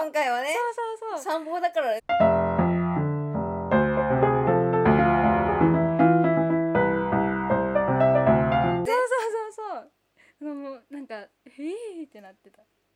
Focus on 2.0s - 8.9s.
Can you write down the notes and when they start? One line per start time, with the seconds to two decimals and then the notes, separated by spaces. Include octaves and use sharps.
2.09 F5
2.20 F1 E5
2.59 F2
2.96 D3
3.34 F1
3.71 D2 C5
3.97 C5
4.10 C3
4.23 G#4
4.47 F3 A4
4.73 A4
4.85 D2
4.99 F4
5.23 F1 F4
5.48 G#4
5.61 E3
5.74 E4
5.99 E3 F4
6.24 E4
6.37 E3
6.50 E4
6.75 C2 B4
7.12 C2
7.50 C2 C5
7.75 D5
7.88 C3
8.00 E5
8.15 D5
8.26 D2 E5
8.52 F5
8.64 F3